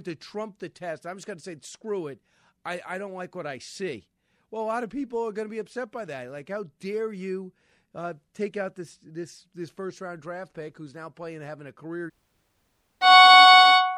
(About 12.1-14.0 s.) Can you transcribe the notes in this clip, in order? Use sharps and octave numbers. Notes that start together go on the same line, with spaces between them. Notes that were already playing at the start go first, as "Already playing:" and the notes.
F#5 C#6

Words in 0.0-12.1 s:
to trump the test. I'm just going to say, screw it. I, I don't like what I see. Well, a lot of people are going to be upset by that. Like, how dare you uh, take out this this this first round draft pick who's now playing having a career